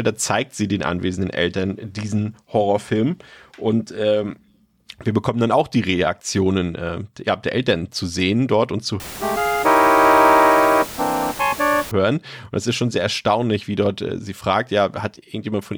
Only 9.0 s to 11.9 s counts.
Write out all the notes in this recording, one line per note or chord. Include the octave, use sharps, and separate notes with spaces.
G#3 A3 G4
G#4 F5
D#4 E4 G4 A#4 C#5 D#5
E3 A#3 C4 D4
C#5 G#5 A5 C6 C#6
D4 C#5 D5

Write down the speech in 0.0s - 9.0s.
Da zeigt sie den anwesenden Eltern diesen Horrorfilm und ähm, wir bekommen dann auch die Reaktionen äh, ja, der Eltern zu sehen dort und zu